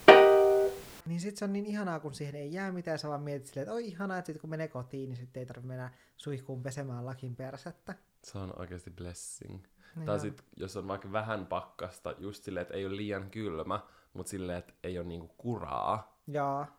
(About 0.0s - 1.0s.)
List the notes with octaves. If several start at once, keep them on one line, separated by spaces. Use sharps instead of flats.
G4 A#4 B4 D#5 F#5 G5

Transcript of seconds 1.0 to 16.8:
Niin sitten se on niin ihanaa, kun siihen ei jää mitään, sä vaan mietit silleen, että oi ihanaa, että sit kun menee kotiin, niin sitten ei tarvitse mennä suihkuun pesemään lakin persettä. Se on oikeasti blessing. Niin tai on. sit, jos on vaikka vähän pakkasta, just silleen, että ei ole liian kylmä, mutta silleen, että ei ole niinku kuraa, Joo.